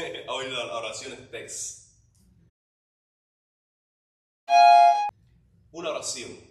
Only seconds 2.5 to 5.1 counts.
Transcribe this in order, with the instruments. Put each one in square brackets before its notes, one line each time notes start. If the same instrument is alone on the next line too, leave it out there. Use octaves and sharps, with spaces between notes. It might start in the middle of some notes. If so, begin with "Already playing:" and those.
[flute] F5 [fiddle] G#5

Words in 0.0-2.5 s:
hoy las oraciones text.